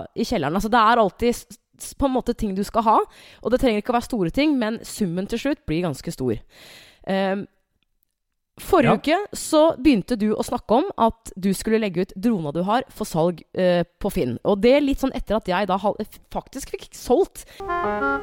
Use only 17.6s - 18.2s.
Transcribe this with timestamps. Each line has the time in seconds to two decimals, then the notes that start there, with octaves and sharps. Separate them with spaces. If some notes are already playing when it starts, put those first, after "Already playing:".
Already playing: G4
17.68 F4
17.83 G#3 G#4
18.00 C#4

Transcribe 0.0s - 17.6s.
i kjelleren. Altså det er alltid på en måte ting du skal ha. Og det trenger ikke å være store ting, men summen til slutt blir ganske stor. Eh, Forrige Ja. uke så begynte du å snakke om at du skulle legge ut drona du har, for salg eh, på Finn. Og det litt sånn etter at jeg da faktisk fikk solgt